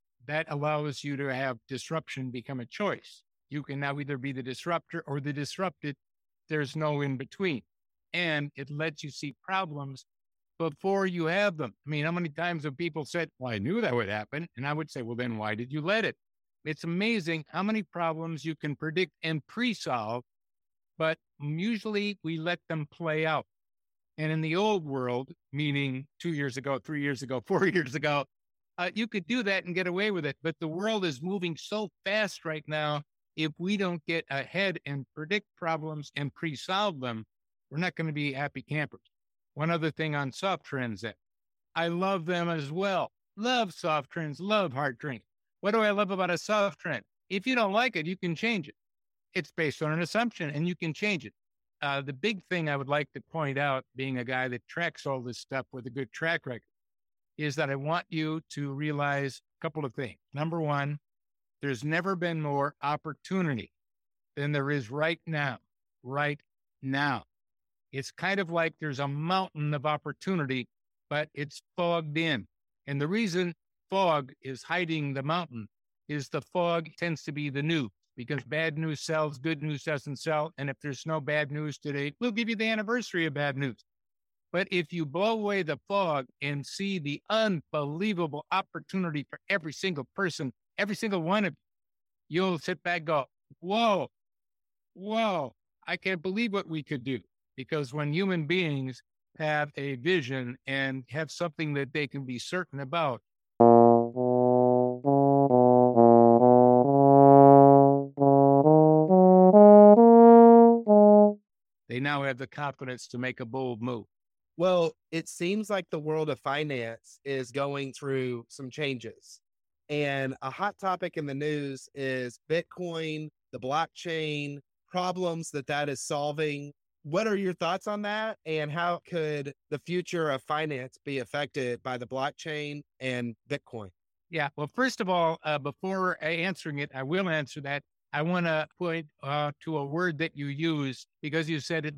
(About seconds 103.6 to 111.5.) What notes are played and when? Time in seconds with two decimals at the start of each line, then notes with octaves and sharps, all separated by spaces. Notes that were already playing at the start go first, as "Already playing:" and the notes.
Already playing: A#2
104.16 B2
105.05 C#3
105.50 B2
105.95 A#2
106.39 B2
106.84 C#3
108.19 C#3
108.64 D#3
109.09 F#3
109.53 G#3
109.97 A#3
110.87 G#3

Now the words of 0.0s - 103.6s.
That allows you to have disruption become a choice. You can now either be the disruptor or the disrupted. There's no in between. And it lets you see problems before you have them. I mean, how many times have people said, Well, I knew that would happen? And I would say, Well, then why did you let it? It's amazing how many problems you can predict and pre solve, but usually we let them play out. And in the old world, meaning two years ago, three years ago, four years ago, uh, you could do that and get away with it. But the world is moving so fast right now. If we don't get ahead and predict problems and pre solve them, we're not going to be happy campers. One other thing on soft trends I love them as well. Love soft trends, love hard trends. What do I love about a soft trend? If you don't like it, you can change it. It's based on an assumption and you can change it. Uh, the big thing I would like to point out, being a guy that tracks all this stuff with a good track record, is that I want you to realize a couple of things. Number one, there's never been more opportunity than there is right now. Right now. It's kind of like there's a mountain of opportunity, but it's fogged in. And the reason fog is hiding the mountain is the fog tends to be the new because bad news sells, good news doesn't sell. And if there's no bad news today, we'll give you the anniversary of bad news. But if you blow away the fog and see the unbelievable opportunity for every single person, every single one of you, you'll sit back go, whoa, whoa, I can't believe what we could do. Because when human beings have a vision and have something that they can be certain about,